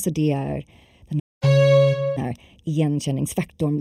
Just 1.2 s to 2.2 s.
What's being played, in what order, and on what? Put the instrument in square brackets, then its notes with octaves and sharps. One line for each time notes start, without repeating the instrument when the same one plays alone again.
[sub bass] C#3 [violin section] C#5